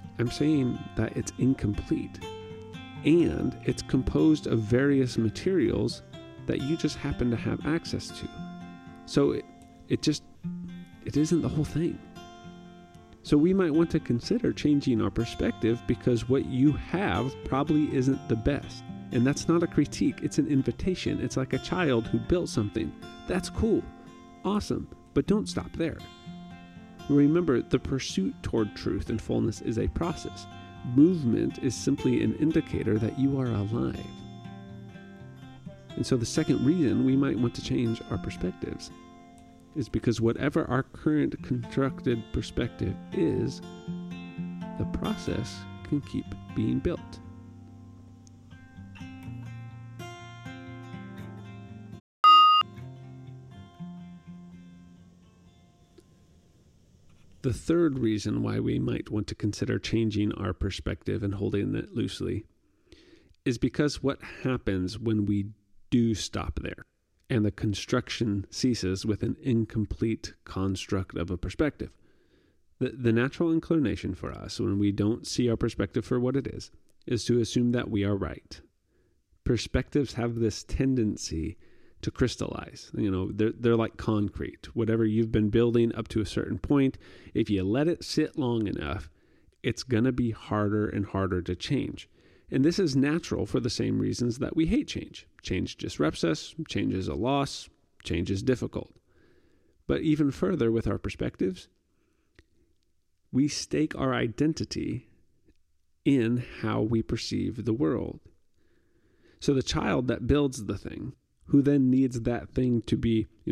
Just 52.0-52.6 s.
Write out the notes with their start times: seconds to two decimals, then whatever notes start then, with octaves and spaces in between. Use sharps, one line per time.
52.24 D#6